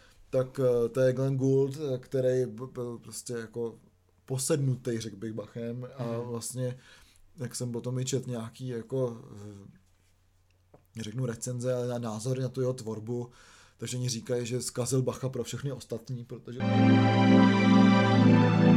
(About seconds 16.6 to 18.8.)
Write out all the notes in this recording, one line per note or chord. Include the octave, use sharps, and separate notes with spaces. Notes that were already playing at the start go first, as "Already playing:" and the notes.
Already playing: A2 G3 C4 G5
B5
D6
A2 E3 G3 B3 A5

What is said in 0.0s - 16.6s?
tak e, to je Glenn Gould, který byl prostě jako posednutý, řekl bych Bachem a mhm. vlastně jak jsem potom i čet nějaký jako eh, řeknu recenze, ale názory na tu jeho tvorbu, takže oni říkají, že zkazil Bacha pro všechny ostatní, protože